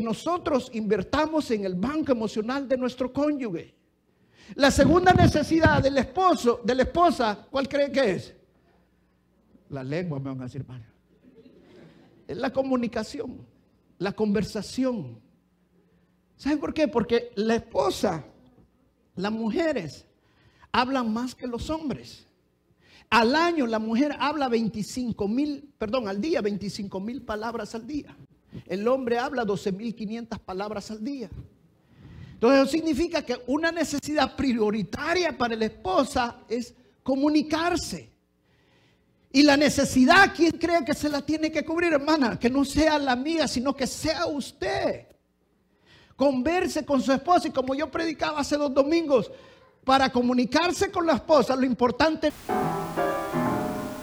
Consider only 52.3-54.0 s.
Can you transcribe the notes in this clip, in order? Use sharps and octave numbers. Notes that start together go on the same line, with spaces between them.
G#1 G3 A3 F#5 G5
E3
D#4 E4 G4 C#5 D5 F5
B2 E3 F4
F2 G#2 D4